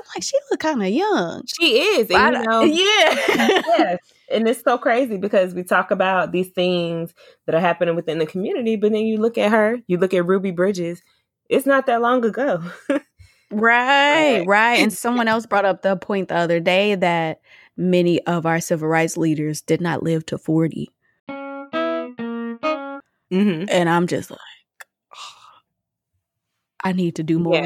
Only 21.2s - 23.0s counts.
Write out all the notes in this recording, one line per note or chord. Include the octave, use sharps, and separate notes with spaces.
C#4
B3 E4
A#3
C#4 D#4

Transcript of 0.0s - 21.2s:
I'm like, she look kind of young. She is. And, you know, yeah. yeah. And it's so crazy because we talk about these things that are happening within the community, but then you look at her, you look at Ruby Bridges. It's not that long ago. right, right. And someone else brought up the point the other day that many of our civil rights leaders did not live to 40.